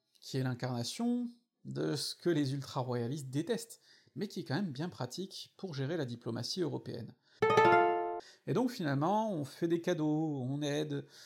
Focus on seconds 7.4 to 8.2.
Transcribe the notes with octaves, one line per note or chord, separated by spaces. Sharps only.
A4
D#5
A4
F4
F5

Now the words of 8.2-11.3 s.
Et donc finalement, on fait des cadeaux, on aide,